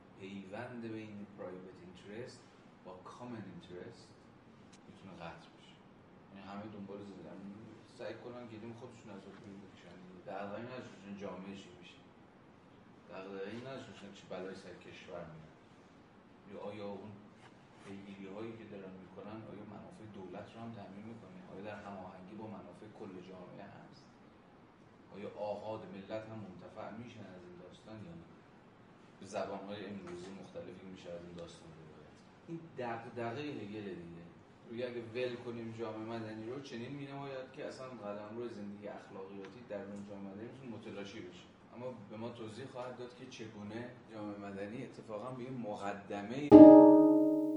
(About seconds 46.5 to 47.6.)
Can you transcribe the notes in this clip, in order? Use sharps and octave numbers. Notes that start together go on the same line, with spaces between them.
D4 D#4 G#4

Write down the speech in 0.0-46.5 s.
پیوند بین پرایوت اینترست با کامن اینترست می‌تونه قطع بشه. یعنی همه دنبال زدن سعی کنن گیدیم خودشون از اون بکشن دقیقا نداشتن جامعه چی میشه؟ دقیقا نداشتن چی بلای سر کشور میاد. یا آیا اون پیگیری هایی که دارن می‌کنن آیا منافع دولت رو هم تعمین می‌کنه؟ آیا در هماهنگی با منافع کل جامعه هست؟ آیا آهاد ملت هم منتفع میشن از این داستان یا نه؟ به زبان های امروزی مختلفی میشه از این داستان رو این دغدغه هگل دیگه. روی اگه ول کنیم جامعه مدنی رو چنین مینماید که اصلا قدم روی زندگی اخلاقیاتی در اون جامعه مدنی می‌تونه متلاشی بشه. اما به ما توضیح خواهد داد که چگونه جامعه مدنی اتفاقا به این مقدمه ای